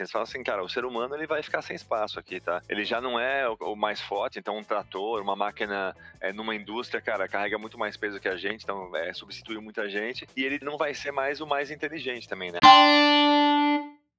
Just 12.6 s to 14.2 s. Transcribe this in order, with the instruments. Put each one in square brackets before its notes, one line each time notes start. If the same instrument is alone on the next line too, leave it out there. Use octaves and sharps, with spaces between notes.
[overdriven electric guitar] D4 [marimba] G5 C6